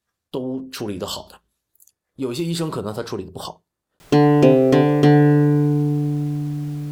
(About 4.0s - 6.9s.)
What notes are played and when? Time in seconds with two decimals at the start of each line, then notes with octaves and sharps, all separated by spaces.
4.12 D3
4.42 C3
4.72 D3
5.03 D3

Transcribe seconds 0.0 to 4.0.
都处理的好的，有些医生可能他处理的不好。